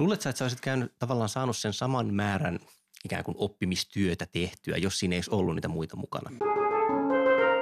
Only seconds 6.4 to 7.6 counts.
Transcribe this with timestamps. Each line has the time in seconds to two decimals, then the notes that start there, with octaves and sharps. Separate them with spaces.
6.41 G#4
6.56 G#4
6.71 A4
6.89 C#4
7.10 C5
7.26 C5
7.38 A#4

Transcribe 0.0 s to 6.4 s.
Luuletko sä, että sä olisit käynyt, tavallaan saanut sen saman määrän ikään kuin oppimistyötä tehtyä, jos siinä ei olisi ollut niitä muita mukana?